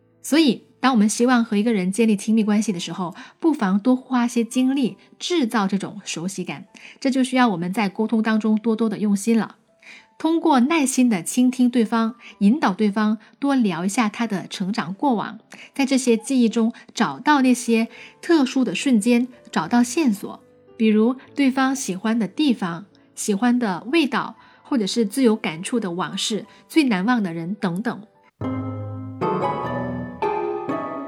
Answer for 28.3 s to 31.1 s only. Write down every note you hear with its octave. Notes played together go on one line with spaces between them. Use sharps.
G#2 C4
D#3 E3 F#3 G#3 F#4 A4
D2 C3 C#5 G#5 B5
B1 E2 D5
F4 G4 G#4 G5 A5
C#4 D#4 D5 E5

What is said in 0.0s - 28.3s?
所以。当我们希望和一个人建立亲密关系的时候，不妨多花些精力制造这种熟悉感。这就需要我们在沟通当中多多的用心了。通过耐心的倾听对方，引导对方多聊一下他的成长过往，在这些记忆中找到那些特殊的瞬间，找到线索，比如对方喜欢的地方、喜欢的味道，或者是最有感触的往事、最难忘的人等等。